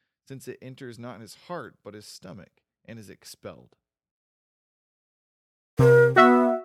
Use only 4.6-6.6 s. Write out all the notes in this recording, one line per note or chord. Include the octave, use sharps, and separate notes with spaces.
C3 A#4
B3 F#4 E5